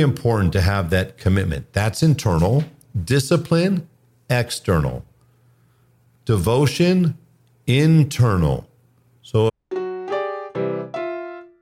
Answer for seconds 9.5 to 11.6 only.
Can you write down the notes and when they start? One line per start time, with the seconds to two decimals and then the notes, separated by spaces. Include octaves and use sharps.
9.71 F#3 F#4
10.08 G4 G#4 D5
10.55 C3 E3 G3
10.94 F4 E5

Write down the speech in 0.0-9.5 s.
important to have that commitment. That's internal, discipline, external, devotion, internal. So